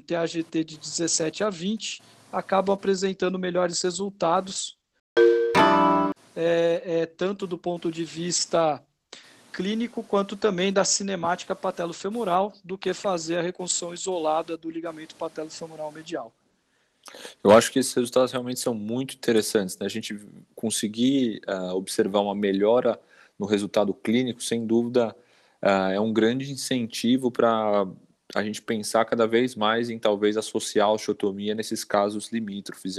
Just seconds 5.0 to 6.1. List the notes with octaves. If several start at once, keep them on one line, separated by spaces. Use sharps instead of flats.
F4 A#4
F2 G3 D4 E4